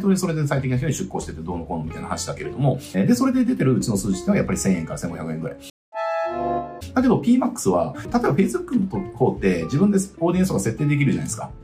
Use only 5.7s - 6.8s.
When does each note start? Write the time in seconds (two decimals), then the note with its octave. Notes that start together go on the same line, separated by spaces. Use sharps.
5.95 E5 G#5 A5
6.26 D2 B2 F4